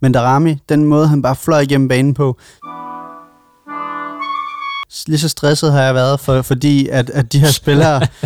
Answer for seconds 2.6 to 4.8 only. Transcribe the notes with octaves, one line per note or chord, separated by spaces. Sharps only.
E3 B3 D4 D6
E3 G#3 D4
C#6
D6
D6
C#6